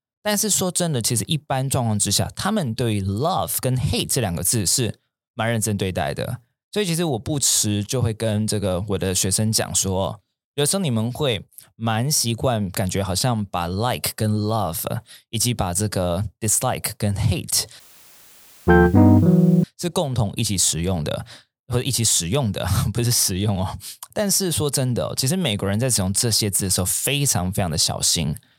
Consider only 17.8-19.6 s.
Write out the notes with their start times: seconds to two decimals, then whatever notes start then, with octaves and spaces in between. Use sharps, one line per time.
18.67 D#2 F3 F4 A4 G5 G6
18.94 G2 B3 D#4
19.22 E3 F#3